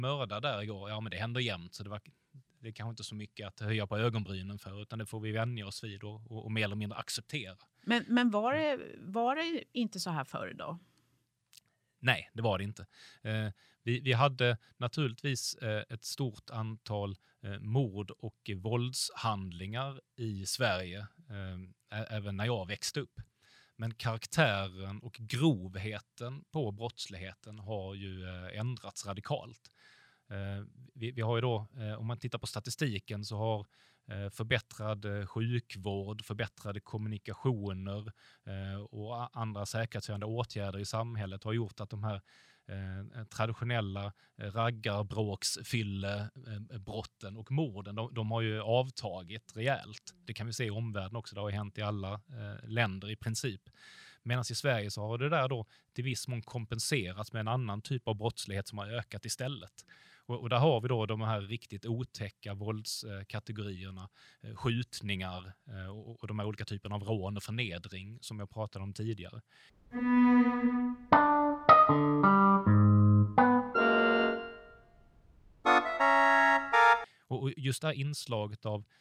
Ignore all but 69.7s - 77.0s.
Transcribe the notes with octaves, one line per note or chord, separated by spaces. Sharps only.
B3
D4
D#5
D3
G3
G#2
B3
C#2 F#2 G#3 A#3 F6
B3 D4 F4 A4 C#6 D#6
E5
C#4 C#5 E5 A#5
A4 A#4 F5 G#5 A#5 D6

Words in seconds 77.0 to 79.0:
Och just det här inslaget av